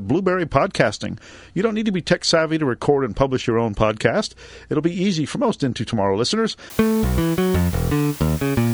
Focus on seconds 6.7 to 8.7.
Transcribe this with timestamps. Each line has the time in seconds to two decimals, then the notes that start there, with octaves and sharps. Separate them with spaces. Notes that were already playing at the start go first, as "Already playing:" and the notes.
6.79 A3
7.03 B1
7.18 E3
7.38 F#3
7.54 F2
7.73 E1
7.91 D3
8.21 D#2
8.41 C#3
8.57 A#2